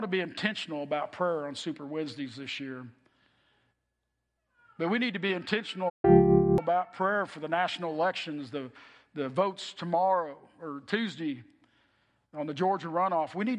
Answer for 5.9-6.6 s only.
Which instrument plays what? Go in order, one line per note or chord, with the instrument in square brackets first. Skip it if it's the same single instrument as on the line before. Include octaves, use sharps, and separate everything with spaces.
[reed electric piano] C#2 C#3 F3 G#3 F4 G4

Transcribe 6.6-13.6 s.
about prayer for the national elections, the, the votes tomorrow or Tuesday on the Georgia runoff. We need